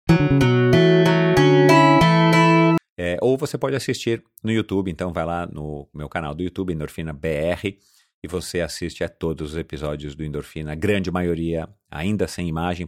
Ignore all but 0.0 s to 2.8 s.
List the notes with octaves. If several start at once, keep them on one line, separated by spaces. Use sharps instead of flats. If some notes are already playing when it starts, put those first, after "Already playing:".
E3 F#3
D3
C#3
B2 F#3
E3 A3
F#3
D3 C#4
E4
E3 A3
E4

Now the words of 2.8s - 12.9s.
É, ou você pode assistir no YouTube. Então, vai lá no meu canal do YouTube, Endorfina BR e você assiste a todos os episódios do Endorfina, a grande maioria ainda sem imagem,